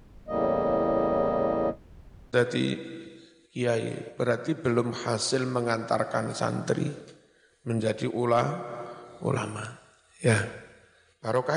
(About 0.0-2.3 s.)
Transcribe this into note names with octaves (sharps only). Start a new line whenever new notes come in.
E2 A2 C#3 G3 A#3 D#5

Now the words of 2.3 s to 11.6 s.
dadi kiai berarti belum hasil mengantarkan santri menjadi ula, ulama. Ya. Barokah